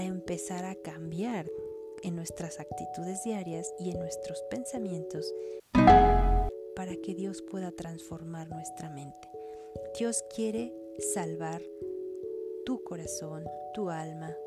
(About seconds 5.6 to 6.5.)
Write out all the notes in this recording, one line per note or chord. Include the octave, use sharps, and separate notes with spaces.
C3 G3 B3 D#4
F1 E2 G#4 E5 F#5